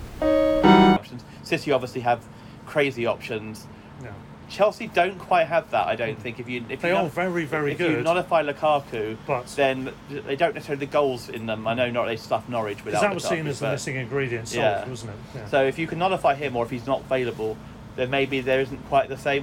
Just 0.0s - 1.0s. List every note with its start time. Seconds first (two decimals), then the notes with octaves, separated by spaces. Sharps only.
0.22 D#4 C#5
0.64 E3 F#3 G3 D#4 F#5